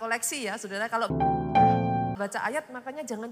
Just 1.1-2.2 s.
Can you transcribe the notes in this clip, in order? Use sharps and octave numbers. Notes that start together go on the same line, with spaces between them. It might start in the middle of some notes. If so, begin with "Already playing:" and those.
Already playing: D2 C3 E3 A3
G5
A#2 F3 A3 C4 G5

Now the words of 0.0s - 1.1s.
koleksi ya saudara. Kalau